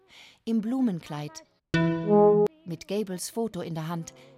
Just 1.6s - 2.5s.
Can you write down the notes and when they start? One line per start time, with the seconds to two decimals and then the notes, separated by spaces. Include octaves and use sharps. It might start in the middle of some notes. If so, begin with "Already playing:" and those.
1.74 E3
2.06 G#3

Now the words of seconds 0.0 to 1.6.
Im Blumenkleid,